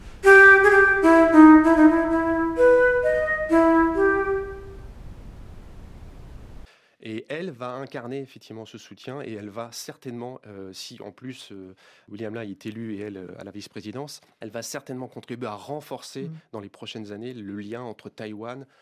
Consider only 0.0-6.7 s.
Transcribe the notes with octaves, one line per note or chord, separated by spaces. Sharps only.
G4
G#4
G4
E4
D#4
E4
D#4
E4
E4
B4
D#5
E4
G4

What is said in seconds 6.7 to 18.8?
Et elle va incarner effectivement ce soutien et elle va certainement, euh, si en plus euh, William Lai est élu et elle euh, à la vice-présidence, elle va certainement contribuer à renforcer mm. dans les prochaines années le lien entre Taïwan